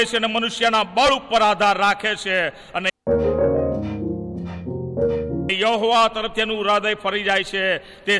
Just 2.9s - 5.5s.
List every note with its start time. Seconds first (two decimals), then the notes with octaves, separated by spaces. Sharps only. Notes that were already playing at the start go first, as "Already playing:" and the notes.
3.07 D#2 A#4 C#5
3.22 G#4 C5
3.38 C#3 F#3 A#4 C#5
3.54 C5 D#5
3.70 G#2
4.02 F3
4.34 F2
4.66 C3 F#3
4.97 D#2 A#4 C#5
5.29 C#3 F3